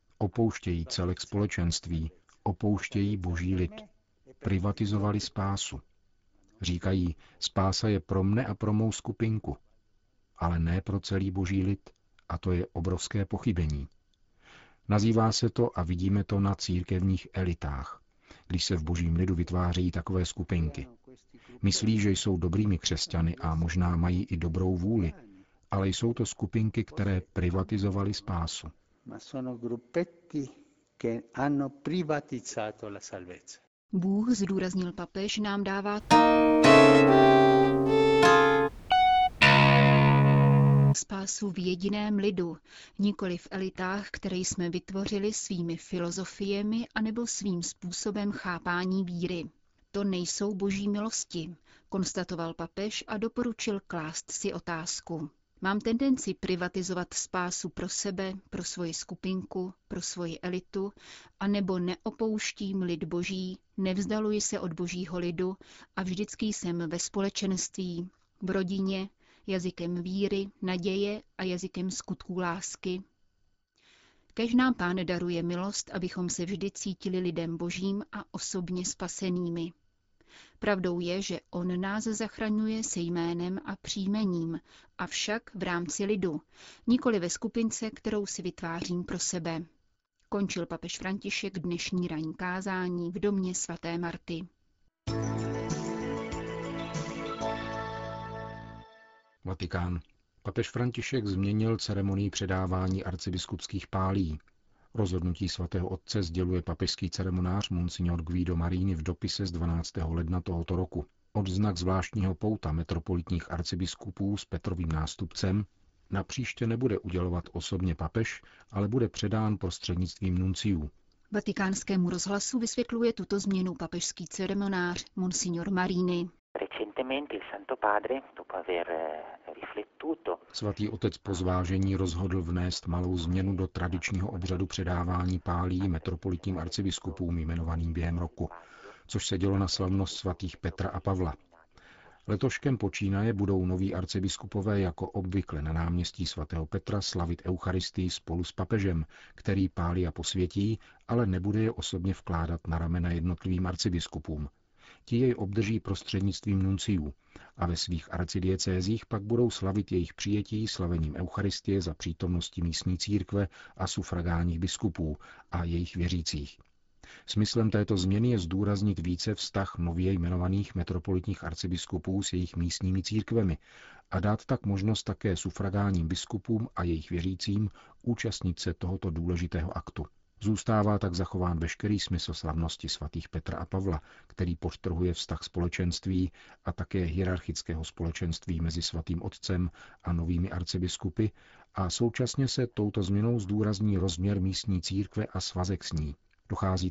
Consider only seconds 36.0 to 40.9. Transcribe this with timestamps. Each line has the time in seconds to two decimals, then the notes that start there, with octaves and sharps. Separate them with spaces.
36.11 A#3 D#4
36.64 C#3 C4 C#4 A4 E5
37.09 G4
37.88 A4
38.23 F4 G#4
38.92 F#5
39.42 C#2